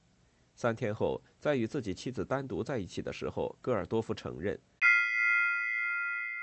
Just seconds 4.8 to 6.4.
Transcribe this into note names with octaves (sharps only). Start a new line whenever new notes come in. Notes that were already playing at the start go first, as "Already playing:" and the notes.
F6 B6 C7 D#7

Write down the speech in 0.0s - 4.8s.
三天后，在与自己妻子单独在一起的时候，戈尔多夫承认，